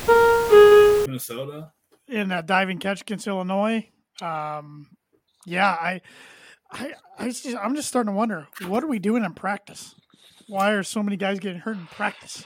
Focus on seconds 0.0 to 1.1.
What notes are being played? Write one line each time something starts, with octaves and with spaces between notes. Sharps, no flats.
A#4
G#4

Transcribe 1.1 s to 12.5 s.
Minnesota. in that diving catch against Illinois. Um, yeah, I, I, I just, I'm just starting to wonder what are we doing in practice? Why are so many guys getting hurt in practice?